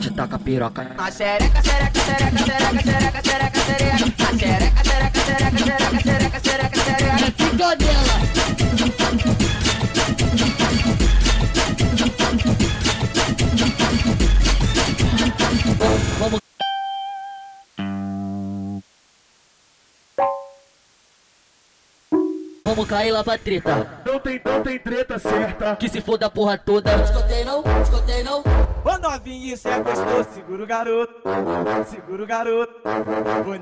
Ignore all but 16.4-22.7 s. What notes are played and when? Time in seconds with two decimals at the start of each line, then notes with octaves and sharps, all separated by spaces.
16.61 G5
17.79 G2
20.18 C#5 G5 A5 C6
22.12 D#4 E4 F#4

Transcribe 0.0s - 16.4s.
taca piroca. A xereca, xereca, xereca, xereca, xereca, xereca, xereca. A xereca, xereca, xereca, xereca, xereca, xereca, xereca. Fica dela. Vamos,